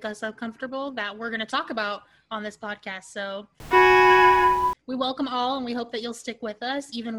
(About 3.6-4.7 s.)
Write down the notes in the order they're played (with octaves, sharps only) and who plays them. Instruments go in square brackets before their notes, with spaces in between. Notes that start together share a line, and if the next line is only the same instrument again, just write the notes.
[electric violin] F#4 G#5 [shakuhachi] B5